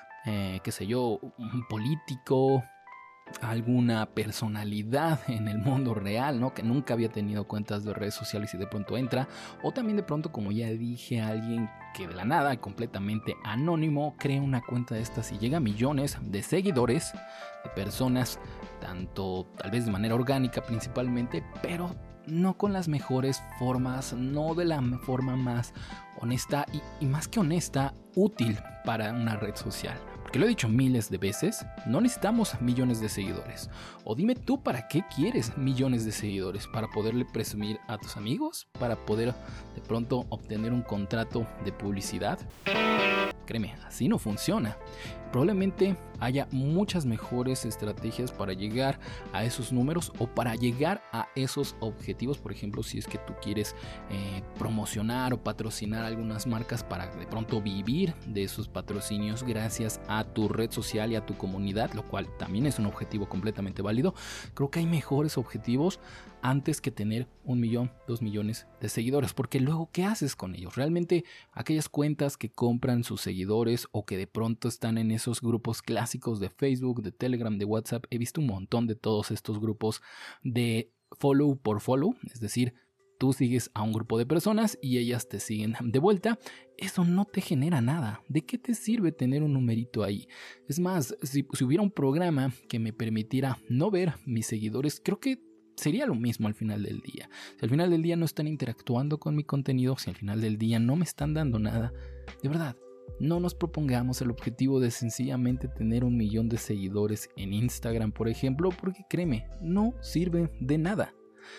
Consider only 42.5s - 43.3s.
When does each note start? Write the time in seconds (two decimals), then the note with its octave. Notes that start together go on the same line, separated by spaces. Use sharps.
42.67 G3
42.75 A3 D#4 F#4 B4
42.98 G3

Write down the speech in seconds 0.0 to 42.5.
eh, qué sé yo, un político, alguna personalidad en el mundo real, ¿no? Que nunca había tenido cuentas de redes sociales y de pronto entra. O también de pronto, como ya dije, alguien que de la nada, completamente anónimo, crea una cuenta de estas y llega a millones de seguidores, de personas, tanto tal vez de manera orgánica principalmente, pero no con las mejores formas, no de la forma más honesta y, y más que honesta, útil para una red social que lo he dicho miles de veces, no necesitamos millones de seguidores. O dime tú para qué quieres millones de seguidores, para poderle presumir a tus amigos, para poder de pronto obtener un contrato de publicidad.